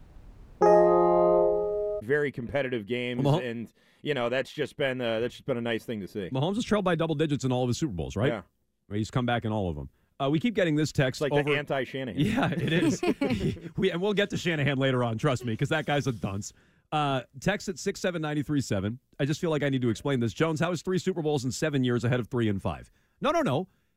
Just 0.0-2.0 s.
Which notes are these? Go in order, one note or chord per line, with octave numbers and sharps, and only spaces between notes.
F3 G#4 D#5